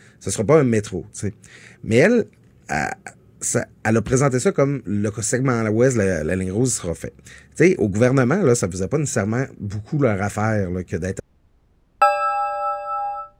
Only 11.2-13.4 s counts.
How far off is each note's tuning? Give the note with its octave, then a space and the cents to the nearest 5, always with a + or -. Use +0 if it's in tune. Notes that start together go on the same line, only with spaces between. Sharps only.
D5 +0 G#5 -40 E6 +0